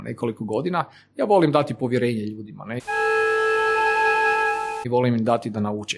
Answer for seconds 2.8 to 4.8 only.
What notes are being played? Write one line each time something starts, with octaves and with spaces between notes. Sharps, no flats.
A4 G#5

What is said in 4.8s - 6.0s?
i volim im dati da nauče.